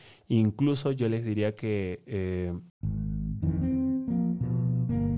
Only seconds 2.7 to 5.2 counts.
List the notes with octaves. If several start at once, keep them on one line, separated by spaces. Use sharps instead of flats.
G#1
F2 D#3 E3
C4
F3 A#3
B2 F3
G1 A#3